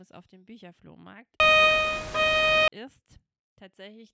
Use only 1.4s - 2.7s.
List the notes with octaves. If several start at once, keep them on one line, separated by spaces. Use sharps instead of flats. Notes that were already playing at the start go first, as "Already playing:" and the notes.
Already playing: D#5
D#5